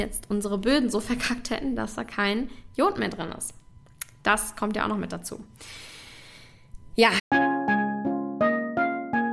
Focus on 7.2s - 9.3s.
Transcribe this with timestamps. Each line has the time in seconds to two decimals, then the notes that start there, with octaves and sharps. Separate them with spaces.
7.32 C#4 F4 G#5
7.68 G#3 G#5
8.05 C#4 F4
8.41 A#3 D#5
8.77 C#4 F4 F5
9.13 A#3 G#5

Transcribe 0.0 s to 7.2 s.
jetzt unsere Böden so verkackt hätten, dass da kein Jod mehr drin ist. Das kommt ja auch noch mit dazu. Ja,